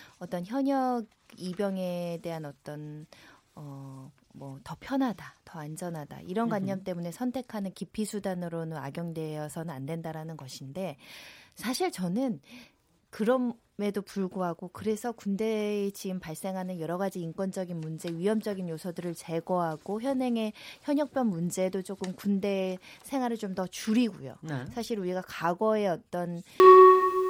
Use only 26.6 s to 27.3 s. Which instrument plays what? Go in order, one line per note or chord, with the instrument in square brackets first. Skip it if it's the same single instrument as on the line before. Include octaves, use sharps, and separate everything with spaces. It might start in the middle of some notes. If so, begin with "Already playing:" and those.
Already playing: [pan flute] F#4